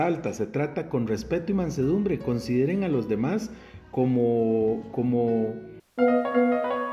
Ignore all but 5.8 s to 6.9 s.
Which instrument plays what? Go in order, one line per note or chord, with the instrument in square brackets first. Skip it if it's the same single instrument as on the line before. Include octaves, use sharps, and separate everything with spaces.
[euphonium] B3 [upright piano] F5
[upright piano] D#5
C#5
[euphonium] B3 [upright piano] F5
[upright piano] D#5
B4
C#5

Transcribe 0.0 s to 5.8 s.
alta, se trata con respeto y mansedumbre. Consideren a los demás como, como